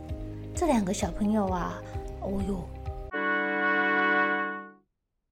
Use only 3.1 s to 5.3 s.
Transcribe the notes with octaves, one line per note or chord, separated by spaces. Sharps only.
D3 G3 E4 F#4